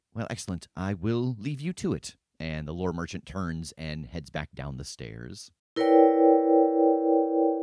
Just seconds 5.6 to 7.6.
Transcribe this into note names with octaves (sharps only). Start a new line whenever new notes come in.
E4 A#4 B4 C#5 D5 G5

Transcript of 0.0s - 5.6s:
Well, excellent. I will leave you to it. And the lore merchant turns and heads back down the stairs.